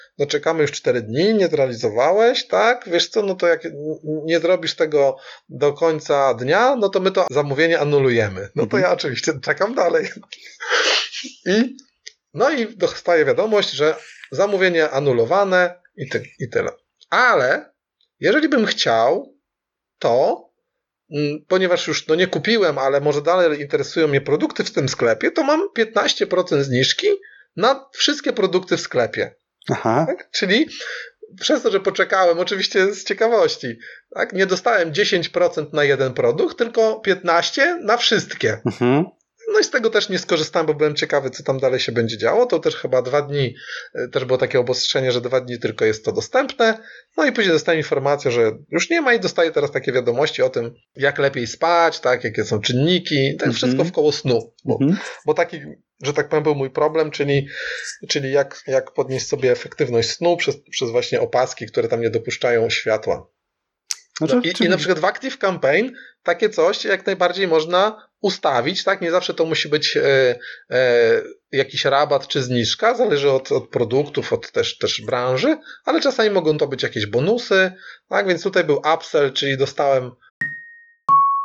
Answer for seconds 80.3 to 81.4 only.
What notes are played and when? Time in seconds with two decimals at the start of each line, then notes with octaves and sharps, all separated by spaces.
80.41 A#6
81.09 C#6